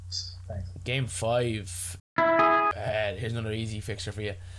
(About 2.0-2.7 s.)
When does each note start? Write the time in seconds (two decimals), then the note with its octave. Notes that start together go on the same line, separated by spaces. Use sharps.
2.18 E4
2.39 G#4